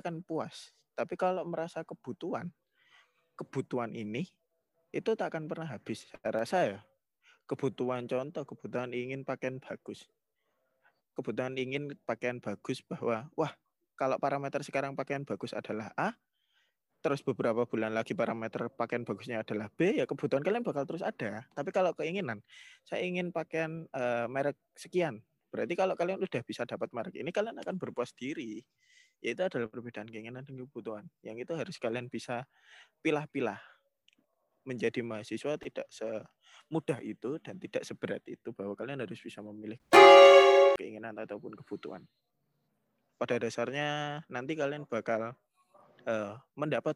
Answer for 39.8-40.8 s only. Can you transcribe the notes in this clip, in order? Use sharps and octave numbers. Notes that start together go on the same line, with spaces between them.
F4 G4 G#4 C#5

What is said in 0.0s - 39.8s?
akan puas. Tapi kalau merasa kebutuhan, kebutuhan ini itu tak akan pernah habis. Saya rasa ya, kebutuhan contoh, kebutuhan ingin pakaian bagus. Kebutuhan ingin pakaian bagus bahwa, wah, kalau parameter sekarang pakaian bagus adalah A, terus beberapa bulan lagi parameter pakaian bagusnya adalah B, ya kebutuhan kalian bakal terus ada. Tapi kalau keinginan, saya ingin pakaian uh, merek sekian. Berarti kalau kalian udah bisa dapat merek ini, kalian akan berpuas diri. Yaitu adalah perbedaan keinginan dan kebutuhan. Yang itu harus kalian bisa pilah-pilah. Menjadi mahasiswa tidak semudah itu dan tidak seberat itu bahwa kalian harus bisa memilih